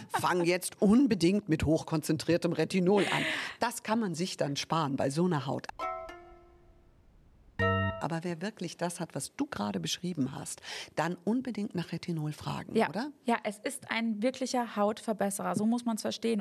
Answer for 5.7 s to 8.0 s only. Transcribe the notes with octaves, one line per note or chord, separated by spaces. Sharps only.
F#4 E5 C6
F4
G2 A#4 E5 A#5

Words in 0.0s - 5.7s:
fang jetzt unbedingt mit hochkonzentriertem Retinol an. Das kann man sich dann sparen bei so einer Haut.